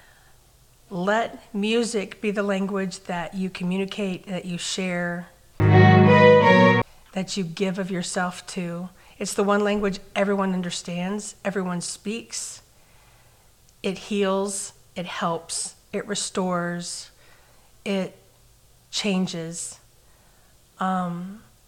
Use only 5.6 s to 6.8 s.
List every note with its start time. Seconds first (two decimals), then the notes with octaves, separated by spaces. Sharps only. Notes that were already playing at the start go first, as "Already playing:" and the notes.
Already playing: G#2 D#3 F#3
5.71 F#4
6.06 B4 D#5
6.40 A#2 F#3 B3 A#4 C#5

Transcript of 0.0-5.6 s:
Let music be the language that you communicate, that you share,